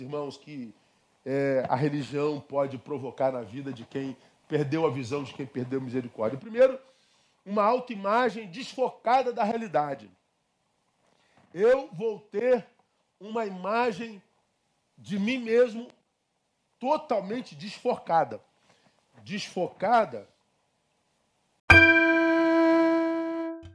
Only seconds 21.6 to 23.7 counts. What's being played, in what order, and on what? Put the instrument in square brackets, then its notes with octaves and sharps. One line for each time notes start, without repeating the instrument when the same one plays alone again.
[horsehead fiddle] E4 [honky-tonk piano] G6 D7